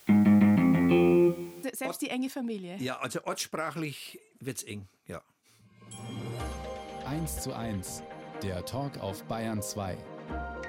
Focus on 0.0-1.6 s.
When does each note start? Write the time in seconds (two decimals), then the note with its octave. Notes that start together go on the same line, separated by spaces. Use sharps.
0.09 G#2
0.26 G#2
0.41 G#2
0.58 F2
0.75 F2
0.91 F3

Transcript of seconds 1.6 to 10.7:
die selbst Ort- die enge Familie. Ja, also ortssprachlich wird's eng, ja. 1 zu 1, der Talk auf Bayern 2.